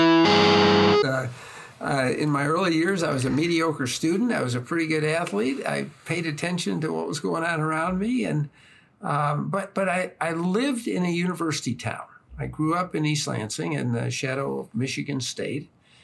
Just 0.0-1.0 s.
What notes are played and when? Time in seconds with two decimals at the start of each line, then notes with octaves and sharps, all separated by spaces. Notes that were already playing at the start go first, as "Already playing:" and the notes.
Already playing: E3
0.25 G2 E3 G#4